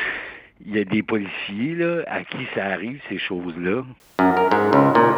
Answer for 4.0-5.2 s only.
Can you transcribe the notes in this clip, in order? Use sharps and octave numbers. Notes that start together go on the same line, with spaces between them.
F#2
A#4
G#2
C#2
A#2